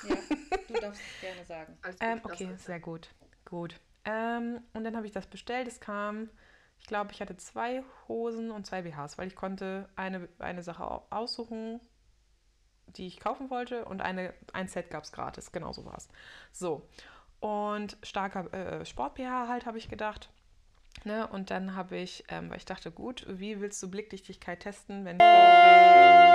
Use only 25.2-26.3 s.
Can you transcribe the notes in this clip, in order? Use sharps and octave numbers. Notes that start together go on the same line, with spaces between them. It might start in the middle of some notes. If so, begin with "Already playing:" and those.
Already playing: A3 F4 F5
F#3
F#3
F#2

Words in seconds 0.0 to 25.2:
Ja, du darfst gerne sagen. Alles gut, Ähm, okay, sehr gut. Gut. Ähm, und dann habe ich das bestellt. Es kam, ich glaube, ich hatte zwei Hosen und zwei BHs, weil ich konnte eine, eine Sache au- aussuchen, die ich kaufen wollte und eine, ein Set gab es gratis. Genau so war es. So. Und starker äh, Sport-BH halt, habe ich gedacht. Ne? Und dann habe ich, ähm, weil ich dachte, gut, wie willst du Blickdichtigkeit testen, wenn